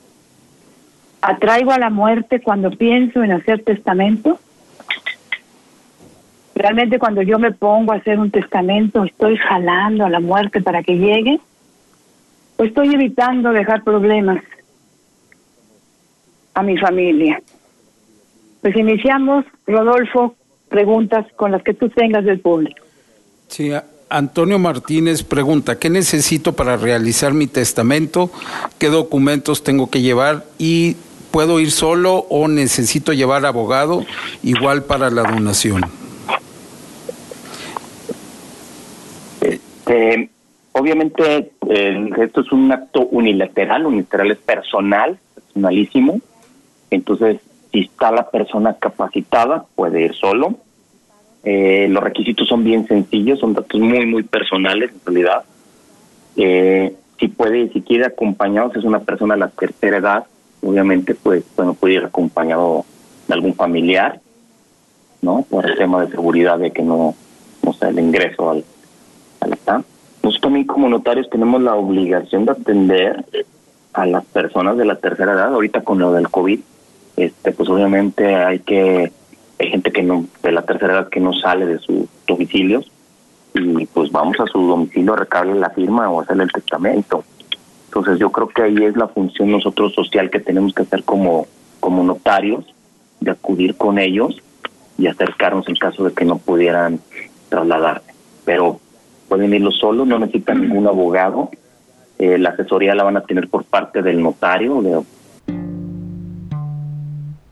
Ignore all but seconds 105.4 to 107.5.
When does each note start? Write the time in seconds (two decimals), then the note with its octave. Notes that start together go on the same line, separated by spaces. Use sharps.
105.48 G1 F3 D4
106.51 D3